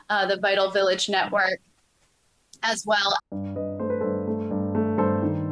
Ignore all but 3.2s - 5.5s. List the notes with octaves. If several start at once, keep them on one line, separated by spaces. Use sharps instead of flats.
G2
G2 B4 D#5
A3 C5
B4
G2 A4 C5
A3
G2
A3
G2 A4 C5
D#3